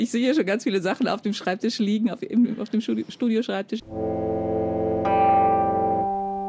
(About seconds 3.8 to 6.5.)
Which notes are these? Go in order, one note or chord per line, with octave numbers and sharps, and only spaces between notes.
F2 A2
G3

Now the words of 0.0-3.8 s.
ich sehe hier schon ganz viele Sachen auf dem Schreibtisch liegen, auf, auf dem Studio- Studioschreibtisch.